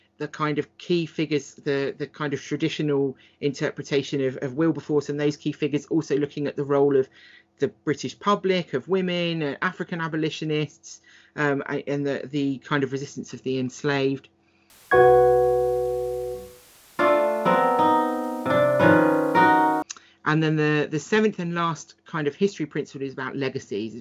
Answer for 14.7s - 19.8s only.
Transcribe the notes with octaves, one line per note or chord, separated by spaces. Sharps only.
C2 F#4 B4 F#5 C#6 G#6
A3 D4 F4
B3 C4 A#4
D#4
C3 D4
D#3 F3 C#4 B4
D#4 F#4 A#4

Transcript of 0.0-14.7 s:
the kind of key figures, the the kind of traditional interpretation of, of Wilberforce and those key figures, also looking at the role of the British public, of women, uh, African abolitionists, um, and the the kind of resistance of the enslaved.